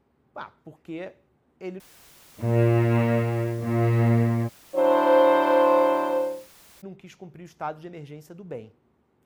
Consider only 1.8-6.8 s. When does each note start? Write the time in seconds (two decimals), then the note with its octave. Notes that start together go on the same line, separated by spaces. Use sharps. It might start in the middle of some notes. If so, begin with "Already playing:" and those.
2.42 A#2
3.60 A#2
4.75 F#3 D4 E4 C5